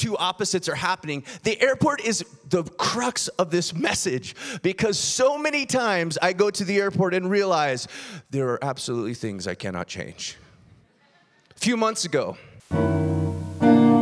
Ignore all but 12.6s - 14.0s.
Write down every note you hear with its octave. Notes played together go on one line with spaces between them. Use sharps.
F#2 D#3 A3 E4
A#2 D3 A#3 D4 E4 F5